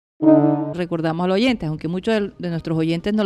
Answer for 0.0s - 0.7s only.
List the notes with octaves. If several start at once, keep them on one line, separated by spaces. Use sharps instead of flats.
D3 D#4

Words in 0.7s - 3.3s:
recordamos a los oyentes, aunque muchos de, de nuestros oyentes nos